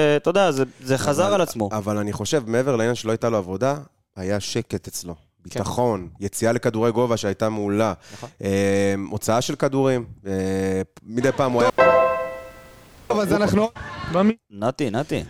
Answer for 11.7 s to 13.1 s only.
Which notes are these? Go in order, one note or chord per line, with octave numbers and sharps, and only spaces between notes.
C5 E5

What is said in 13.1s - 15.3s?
טוב, אז אנחנו... נתי, נתי.